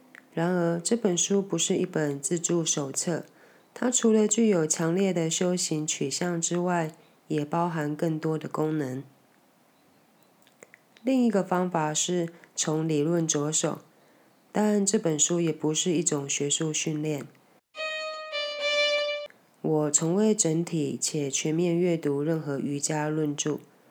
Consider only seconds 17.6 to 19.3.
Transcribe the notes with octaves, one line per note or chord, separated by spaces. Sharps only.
D#5
D5
D5